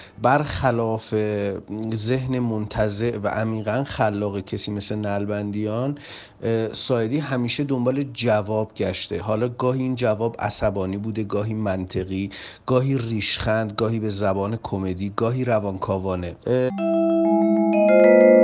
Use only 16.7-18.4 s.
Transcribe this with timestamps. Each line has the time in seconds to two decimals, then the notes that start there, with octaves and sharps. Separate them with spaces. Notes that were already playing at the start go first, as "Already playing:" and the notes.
Already playing: G3
16.78 E4 E5
16.94 E4
17.10 E4
17.25 G#3
17.42 G#3
17.57 G#3
17.73 A#3 D#5
17.89 F4 C5
18.00 C5
18.04 A#3 B4
18.21 D4 C5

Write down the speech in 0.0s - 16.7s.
برخلاف ذهن منتظع و عمیقا خلاق کسی مثل نلبندیان سایدی همیشه دنبال جواب گشته. حالا گاهی این جواب عصبانی بوده گاهی منطقی گاهی ریشخند گاهی به زبان کمدی گاهی روانکاوانه.